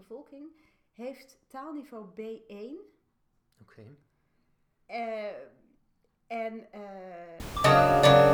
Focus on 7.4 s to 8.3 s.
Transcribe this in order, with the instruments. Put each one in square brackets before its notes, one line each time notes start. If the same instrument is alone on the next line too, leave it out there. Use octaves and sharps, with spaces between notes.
[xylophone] D6
[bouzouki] C#3 F#3 A#3 D4 [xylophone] D#5 D#6
[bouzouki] C#3 F#3 A#3 D4 [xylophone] D5 D6